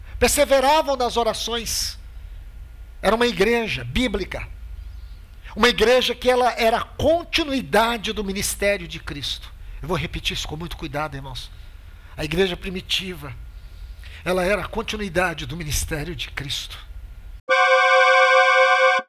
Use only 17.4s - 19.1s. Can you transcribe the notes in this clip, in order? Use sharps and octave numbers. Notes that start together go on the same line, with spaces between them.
C5 F#5 C#6 D6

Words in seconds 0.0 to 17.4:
perseveravam nas orações. Era uma igreja bíblica. Uma igreja que ela era a continuidade do ministério de Cristo. Eu vou repetir isso com muito cuidado, irmãos. A igreja primitiva, ela era a continuidade do ministério de Cristo.